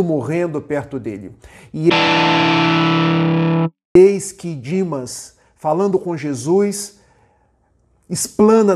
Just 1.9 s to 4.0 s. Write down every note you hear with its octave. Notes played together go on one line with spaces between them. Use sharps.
E3 D4